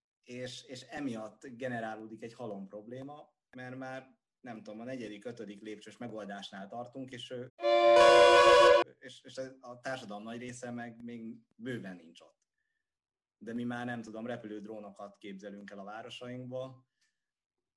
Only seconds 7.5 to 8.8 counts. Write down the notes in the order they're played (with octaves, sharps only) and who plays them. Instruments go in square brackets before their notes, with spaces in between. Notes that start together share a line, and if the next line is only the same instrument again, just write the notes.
[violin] F4 D5
[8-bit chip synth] B4 C#5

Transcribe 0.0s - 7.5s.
és, és emiatt generálódik egy halom probléma, mert már nem tudom, a negyedik, ötödik lépcsős megoldásnál tartunk, és,